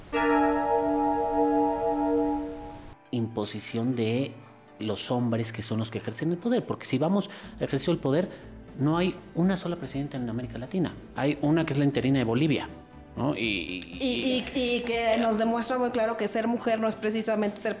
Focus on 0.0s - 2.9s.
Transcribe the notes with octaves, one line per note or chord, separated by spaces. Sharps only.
D4 A#4 E5 G#5 A#5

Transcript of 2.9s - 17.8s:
imposición de los hombres que son los que ejercen el poder? Porque si vamos a ejercer el poder, no hay una sola presidenta en América Latina. Hay una que es la interina de Bolivia. ¿no? Y, y, y, que nos demuestra muy claro que ser mujer no es precisamente ser